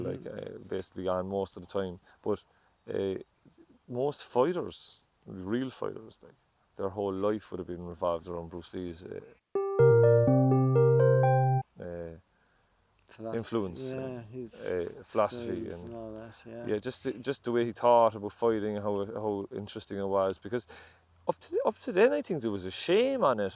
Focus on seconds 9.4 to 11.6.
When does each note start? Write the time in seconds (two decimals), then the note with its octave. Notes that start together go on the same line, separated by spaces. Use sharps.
9.55 G4
9.79 C3 A#4
9.91 A#2
10.03 D5
10.27 C3 C4
10.52 G4
10.76 A#4
11.00 C5
11.23 G5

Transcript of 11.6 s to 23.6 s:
uh, Philosophy, influence Yeah, his uh, philosophy styles and all that. Yeah. yeah, just the- just the way he thought about fighting, how how interesting it was. Because up to up to then, I think there was a shame on it.